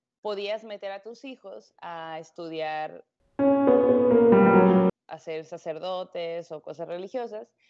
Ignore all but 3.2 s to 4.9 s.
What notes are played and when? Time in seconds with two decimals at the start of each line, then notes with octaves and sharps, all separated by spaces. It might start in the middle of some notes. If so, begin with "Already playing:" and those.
3.39 C#4
3.67 B3
3.89 B3
4.11 A#3
4.32 G3
4.46 G3
4.53 F#3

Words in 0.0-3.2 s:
podías meter a tus hijos a estudiar,